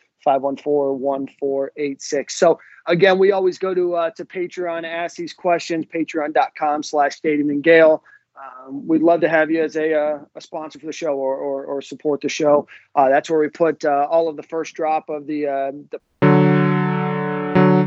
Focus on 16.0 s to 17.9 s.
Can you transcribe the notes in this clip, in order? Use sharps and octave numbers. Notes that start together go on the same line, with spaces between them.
D3 F#3
D3 F#3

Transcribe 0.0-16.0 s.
514 1486. So, again, we always go to to Patreon, ask these questions, patreon.com slash Stadium and Gale. Um, we'd love to have you as a, uh, a sponsor for the show or, or, or support the show. Uh, that's where we put uh, all of the first drop of the uh, the